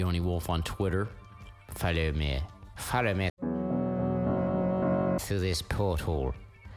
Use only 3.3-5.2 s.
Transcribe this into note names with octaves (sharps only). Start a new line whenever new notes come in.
E2 F#3
E1
E1
F#1
F#1
F#1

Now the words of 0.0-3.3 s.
Yoni Wolf on Twitter. Follow me. Follow me